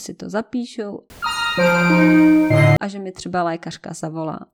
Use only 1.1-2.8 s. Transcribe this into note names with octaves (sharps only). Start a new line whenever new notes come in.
A#5 D#6 F6
F3 C5 D7
D#4
A2 D3 D#5 C7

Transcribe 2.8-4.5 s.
a že mi třeba lékařka zavolá.